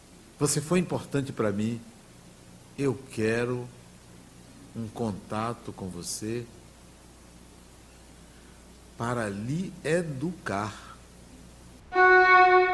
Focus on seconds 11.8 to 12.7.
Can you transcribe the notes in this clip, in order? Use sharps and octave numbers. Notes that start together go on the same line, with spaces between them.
F#4